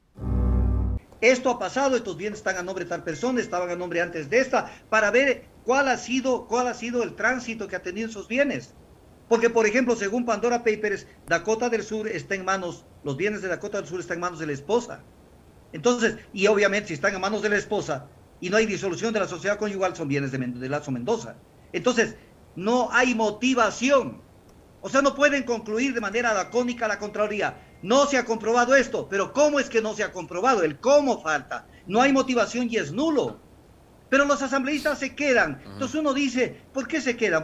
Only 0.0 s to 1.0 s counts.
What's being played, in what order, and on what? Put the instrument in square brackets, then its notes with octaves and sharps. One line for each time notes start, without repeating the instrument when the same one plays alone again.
[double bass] B1 G2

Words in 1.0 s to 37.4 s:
Esto ha pasado, estos bienes están a nombre de tal persona, estaban a nombre antes de esta, para ver cuál ha sido, cuál ha sido el tránsito que ha tenido esos bienes. Porque, por ejemplo, según Pandora Papers, Dakota del Sur está en manos, los bienes de Dakota del Sur están en manos de la esposa. Entonces, y obviamente si están a manos de la esposa y no hay disolución de la sociedad conyugal, son bienes de, de Lazo Mendoza. Entonces, no hay motivación. O sea, no pueden concluir de manera lacónica la Contraloría. No se ha comprobado esto, pero ¿cómo es que no se ha comprobado? El cómo falta. No hay motivación y es nulo. Pero los asambleístas se quedan. Entonces uno dice, ¿por qué se quedan?